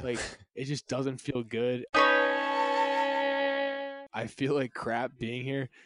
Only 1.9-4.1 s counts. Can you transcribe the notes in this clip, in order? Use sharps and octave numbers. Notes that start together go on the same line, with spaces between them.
C#4 D#4 B4 C#5 A5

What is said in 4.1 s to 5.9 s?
I feel like crap being here.